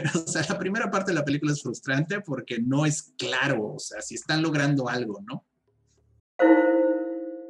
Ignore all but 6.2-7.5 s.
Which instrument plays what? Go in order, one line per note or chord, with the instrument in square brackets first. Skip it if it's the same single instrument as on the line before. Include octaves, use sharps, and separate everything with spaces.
[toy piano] D#4 E4 A#4 C5 F5